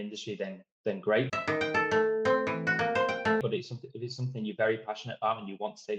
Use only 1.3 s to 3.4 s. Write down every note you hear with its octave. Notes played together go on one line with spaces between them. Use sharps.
E5
D#3
G5
A4
A3
C4
E3
F#4
A#3
C5
G5
A3